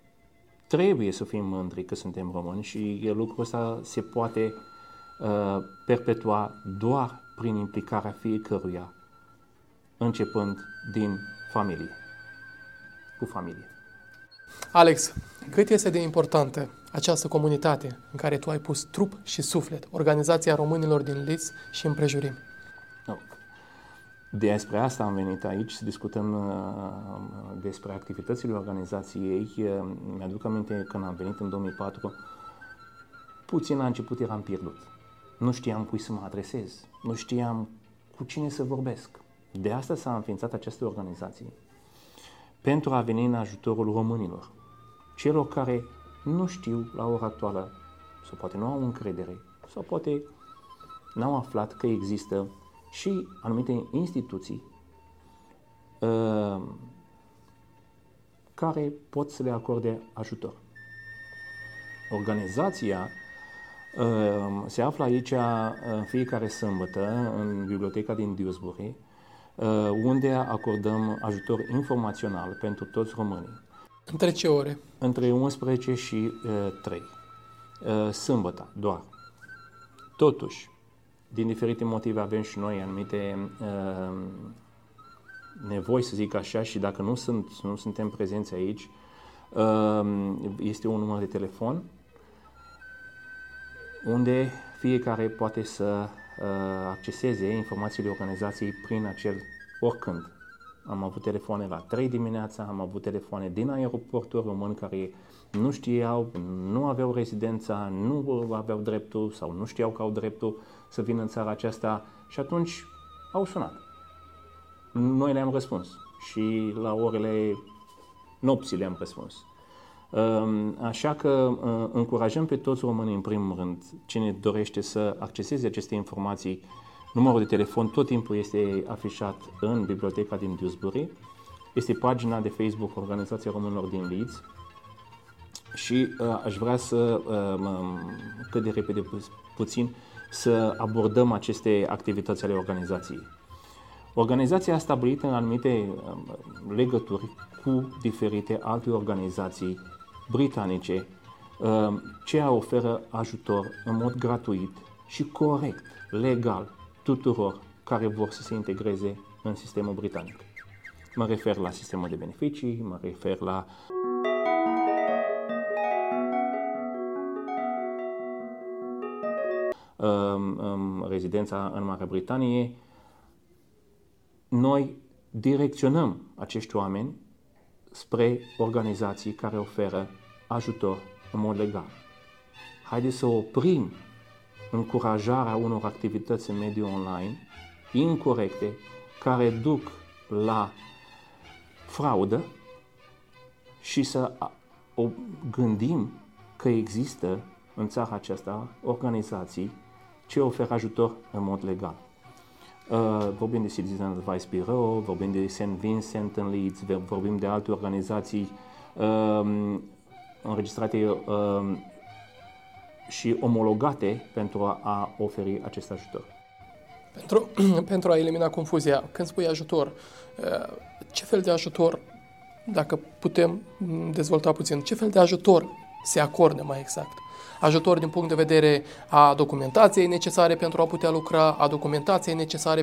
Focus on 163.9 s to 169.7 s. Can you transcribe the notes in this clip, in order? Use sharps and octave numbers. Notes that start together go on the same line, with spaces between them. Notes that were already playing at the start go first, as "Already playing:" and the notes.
Already playing: F#4
B3
G#4 E5
E4 F#5
A#3 A#5
F#5
G#4 D#5
E5
A#3 C#5
G#4
A#3 D#5
G#4
G#5
F#5
F#4 E5
B3 E5
C#4 F#5
G#4 E5
B3
F#4
C#4
G#4
F#5
B3 E5
F#4
F#4 E5
B3
A#3
F#4
B3
G#4
A#3 D#5
C#5
F#4
D#5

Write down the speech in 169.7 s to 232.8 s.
um, um, rezidența în Marea Britanie. Noi direcționăm acești oameni spre organizații care oferă ajutor în mod legal. Haideți să oprim încurajarea unor activități în mediul online incorrecte care duc la fraudă și să o gândim că există în țara aceasta organizații ce oferă ajutor în mod legal. Uh, vorbim de Citizen Advice Bureau, vorbim de St. Vincent în Leeds, vorbim de alte organizații uh, înregistrate uh, și omologate pentru a, a oferi acest ajutor. Pentru, pentru a elimina confuzia, când spui ajutor, uh, ce fel de ajutor, dacă putem dezvolta puțin, ce fel de ajutor se acordă mai exact? ajutor din punct de vedere a documentației necesare pentru a putea lucra, a documentației necesare